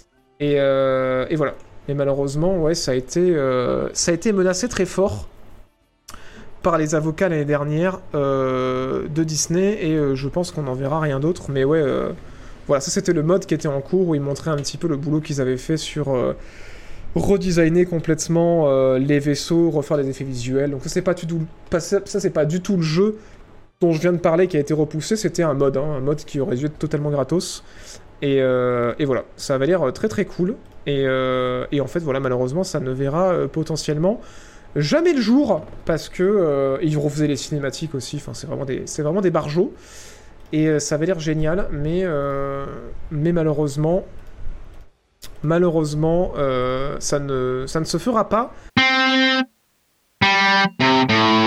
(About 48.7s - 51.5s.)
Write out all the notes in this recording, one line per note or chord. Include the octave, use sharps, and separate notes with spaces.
C4
G3
C3
A2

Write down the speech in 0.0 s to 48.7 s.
Et, voilà. Et malheureusement, ouais, ça a été, menacé très fort par les avocats l'année dernière de Disney et je pense qu'on n'en verra rien d'autre. Mais ouais, voilà, ça c'était le mode qui était en cours où ils montraient un petit peu le boulot qu'ils avaient fait sur euh, redesigner complètement euh, les vaisseaux, refaire les effets visuels. Donc ça c'est pas du tout, pas- du tout le jeu dont je viens de parler qui a été repoussé. C'était un mode, hein, un qui aurait dû être totalement gratos. Et, euh, voilà, ça avait l'air très très cool. Et, et en fait, voilà, malheureusement, ça ne verra potentiellement jamais le jour parce que ils refaisaient les cinématiques aussi. Enfin, c'est vraiment des, c'est vraiment des barjots. Et euh, ça avait l'air génial, mais euh, mais malheureusement, malheureusement, euh, ça ne ça ne se fera pas.